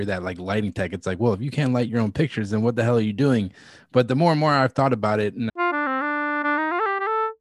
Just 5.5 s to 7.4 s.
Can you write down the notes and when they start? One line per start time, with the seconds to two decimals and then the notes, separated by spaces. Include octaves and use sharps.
5.58 F4
5.72 D4
5.87 C4
6.02 D4
6.44 D4
6.58 D#4
6.72 F4
6.80 A4
6.86 G4
7.00 G4
7.07 A4